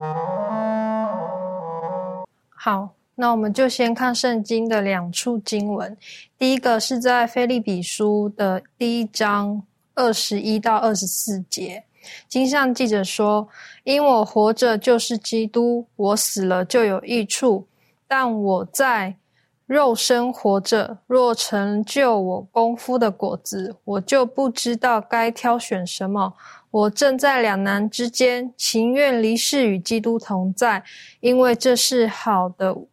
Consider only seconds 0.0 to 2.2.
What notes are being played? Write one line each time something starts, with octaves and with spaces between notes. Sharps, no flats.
D#3
E3
F#3
G#3
A3
G#3
F#3
E3
F#3
E3
E3
F#3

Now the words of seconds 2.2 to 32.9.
好，那我们就先看圣经的两处经文，第一个是在菲利比书的第一章。二十一到二十四节，经上记者说：“因我活着就是基督，我死了就有益处。但我在肉身活着，若成就我功夫的果子，我就不知道该挑选什么。我正在两难之间，情愿离世与基督同在，因为这是好的